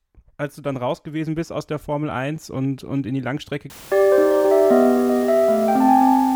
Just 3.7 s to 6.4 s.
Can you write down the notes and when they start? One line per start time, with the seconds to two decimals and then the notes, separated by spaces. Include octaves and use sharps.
3.92 G4 D5
4.12 C5
4.18 D#4
4.31 D5
4.44 G4
4.51 E5
4.70 B3 D#5
4.96 G4
5.09 D#5
5.23 G4
5.28 E5
5.48 A3 F5
5.68 G5
5.75 C4
5.80 A5
5.88 G#5
6.01 C4
6.07 A5